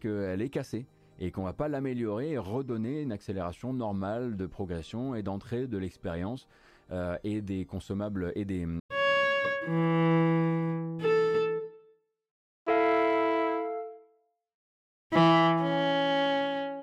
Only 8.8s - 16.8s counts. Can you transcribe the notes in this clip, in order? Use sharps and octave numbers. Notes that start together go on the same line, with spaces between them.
C#5
E3
A4
E4 A4 F5
E3
C#4